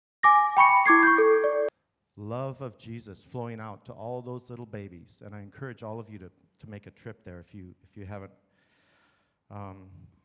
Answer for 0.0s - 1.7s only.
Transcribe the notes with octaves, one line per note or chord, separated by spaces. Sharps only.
G#5 D6 A#6
G5 B5 C#6 C#7
E4 D6 G#6 C7
C#6 G6
A4
D5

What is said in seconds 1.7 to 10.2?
love of Jesus flowing out to all those little babies. And I encourage all of you to, to make a trip there if you, if you haven't. Um,